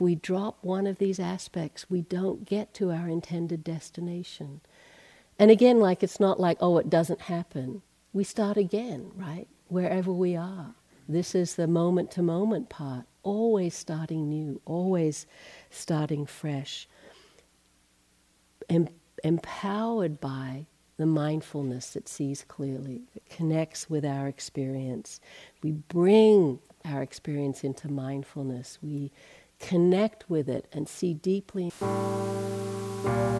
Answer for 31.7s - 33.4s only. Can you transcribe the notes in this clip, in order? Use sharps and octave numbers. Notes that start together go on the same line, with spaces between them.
A2 G3 D4
C2 A#2 G3